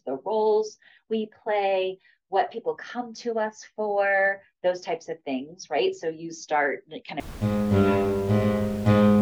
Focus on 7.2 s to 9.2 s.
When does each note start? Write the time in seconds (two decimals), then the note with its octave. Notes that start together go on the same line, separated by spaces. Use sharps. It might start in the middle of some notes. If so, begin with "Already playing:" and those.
7.42 G#2
7.71 G2
8.28 G#2
8.86 G#2